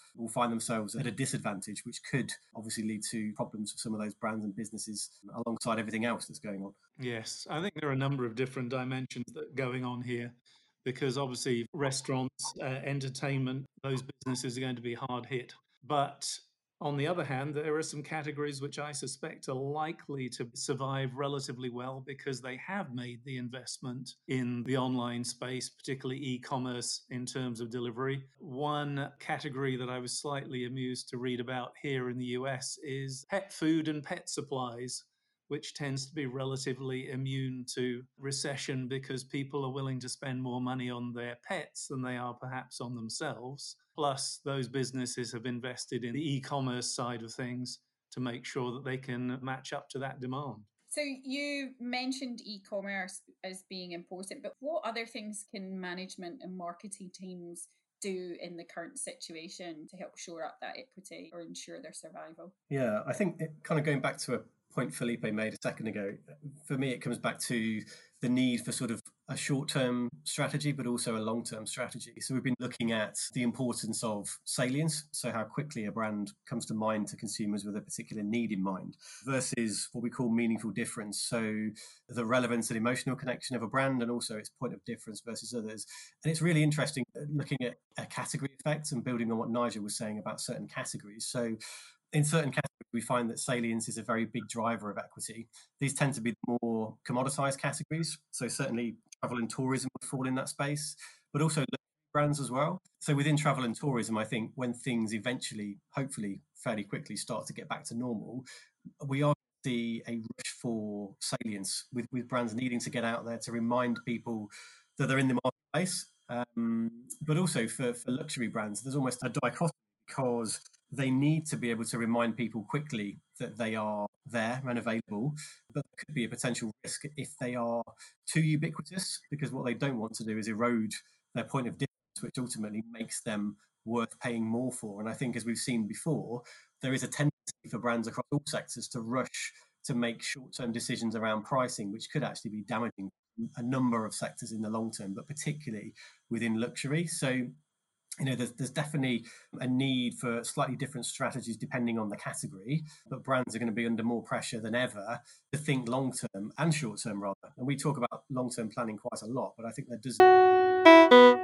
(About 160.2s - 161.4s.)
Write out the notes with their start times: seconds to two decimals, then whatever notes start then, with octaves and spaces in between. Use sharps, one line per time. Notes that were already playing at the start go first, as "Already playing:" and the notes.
Already playing: F#4
160.86 E4
161.11 B3